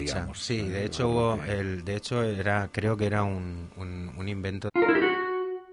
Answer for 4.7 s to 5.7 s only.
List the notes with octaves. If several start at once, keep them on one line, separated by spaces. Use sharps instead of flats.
F4
A#4
E4
G4
F#4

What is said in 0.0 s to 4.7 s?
digamos. Sí, de hecho hubo el, de hecho era, creo que era un, un, un invento